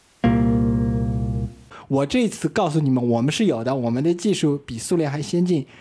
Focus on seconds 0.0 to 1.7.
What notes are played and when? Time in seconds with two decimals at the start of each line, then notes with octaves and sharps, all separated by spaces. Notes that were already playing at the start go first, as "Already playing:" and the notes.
0.24 C2 A#2 A#3